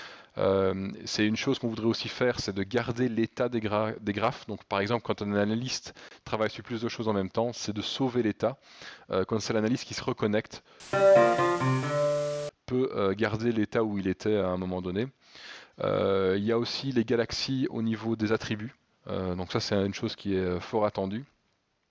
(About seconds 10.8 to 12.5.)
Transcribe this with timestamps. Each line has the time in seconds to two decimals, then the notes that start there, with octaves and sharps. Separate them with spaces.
10.93 G3
11.15 F3 A#3
11.38 F3
11.60 C3
11.83 D3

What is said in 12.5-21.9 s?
peut euh, garder l'état où il était à un moment donné. il y a aussi les galaxies au niveau des attributs. donc ça, c'est une chose qui est fort attendue.